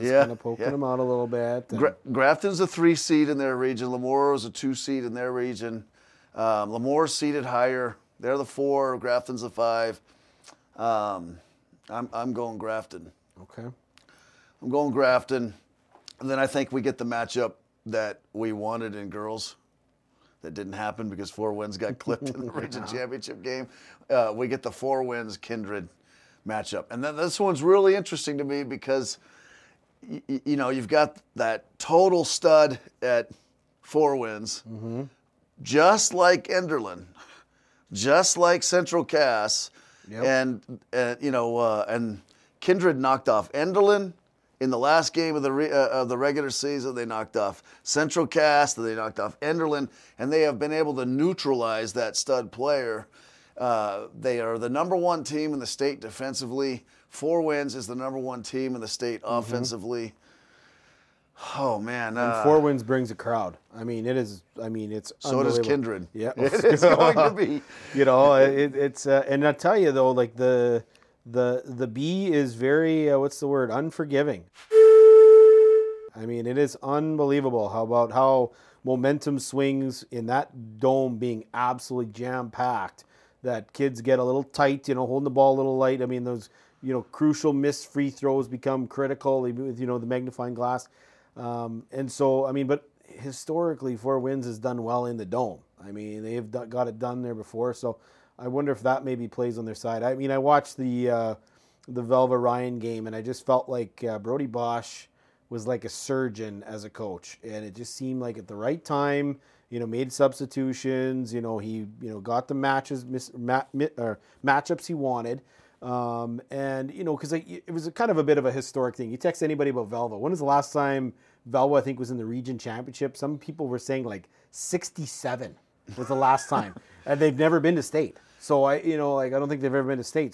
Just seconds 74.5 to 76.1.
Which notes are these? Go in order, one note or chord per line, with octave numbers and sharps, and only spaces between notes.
A4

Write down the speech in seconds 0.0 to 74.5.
just yeah, kind of poking yeah. them out a little bit. Gra- Grafton's a three seed in their region. LaMoure is a two seed in their region. Um, LaMoure's seeded higher. They're the four. Grafton's the five. Um, I'm I'm going Grafton. Okay. I'm going Grafton, and then I think we get the matchup that we wanted in girls. That didn't happen because Four Winds got clipped in the region championship game. Uh, we get the Four Winds Kindred matchup. And then this one's really interesting to me because y- you know, you've got that total stud at Four Winds, just like Enderlin, just like Central Cass, Yep. and uh, you know, uh, and Kindred knocked off Enderlin in the last game of the re- uh, of the regular season. They knocked off Central Cass, they knocked off Enderlin, and they have been able to neutralize that stud player. Uh, they are the number one team in the state defensively. Four Winds is the number one team in the state offensively. Oh man, uh, Four Winds brings a crowd. I mean, it is. I mean, it's so does. Kindred. Yeah, it is going to be. you know, it, it's uh, and I tell you though, like the the the B is very uh, what's the word? Unforgiving.